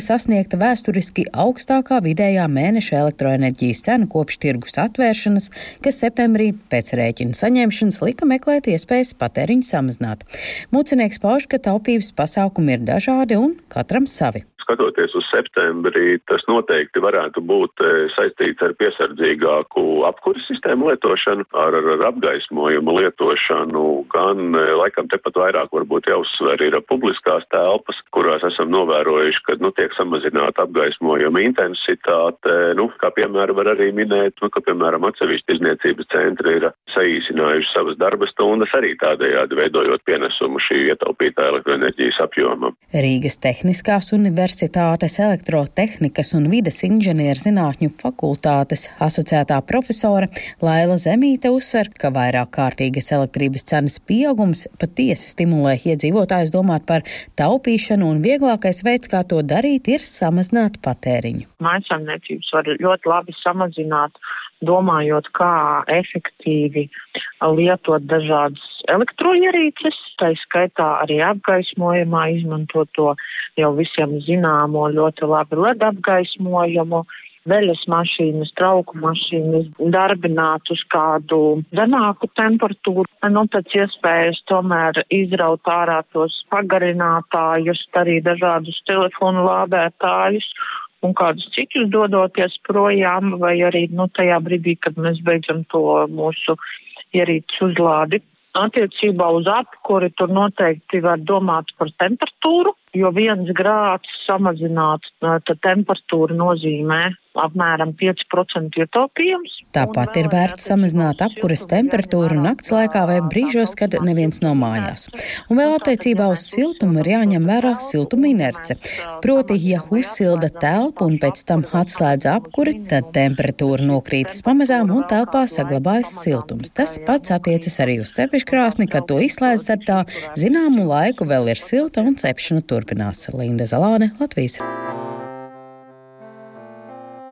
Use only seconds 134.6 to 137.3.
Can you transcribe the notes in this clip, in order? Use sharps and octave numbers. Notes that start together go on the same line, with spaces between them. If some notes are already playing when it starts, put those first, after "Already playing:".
Already playing: A#2 C4 E4 G4
C3
C4
C3
C3
A3
A#2
C4